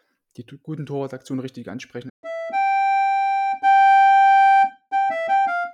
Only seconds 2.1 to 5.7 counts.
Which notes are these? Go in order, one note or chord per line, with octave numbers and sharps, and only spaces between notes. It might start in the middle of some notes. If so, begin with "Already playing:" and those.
E5
G5
G5
G5
E5
G5
F5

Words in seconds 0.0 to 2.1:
die guten Torwartaktionen richtig ansprechen.